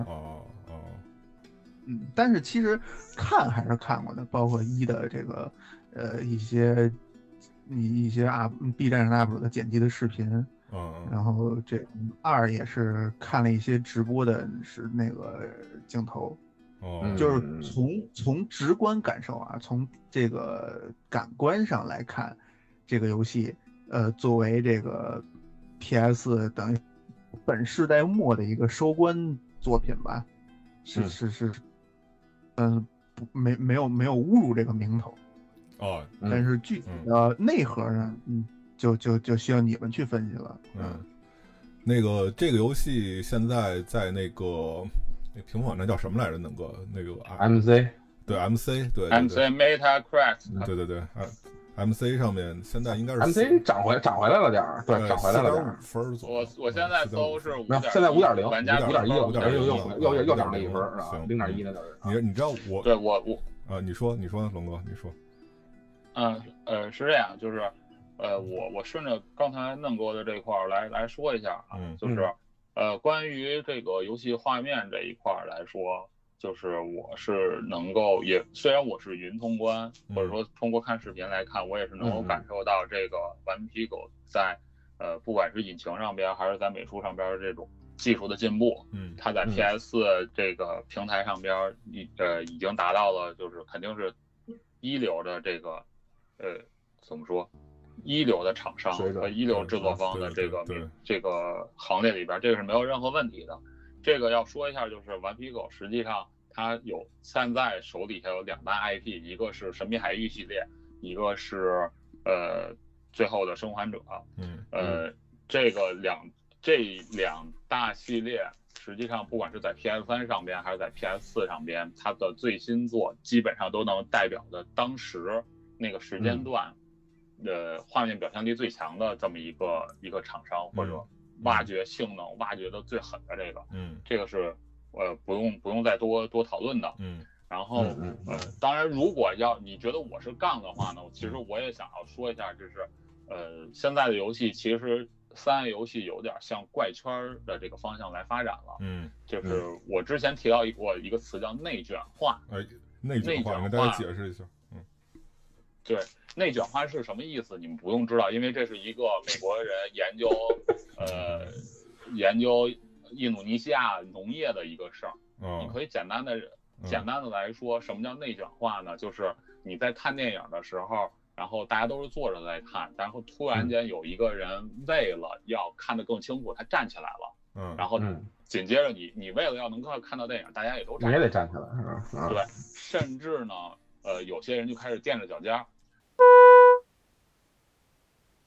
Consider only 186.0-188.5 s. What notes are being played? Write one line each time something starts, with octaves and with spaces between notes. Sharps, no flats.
B4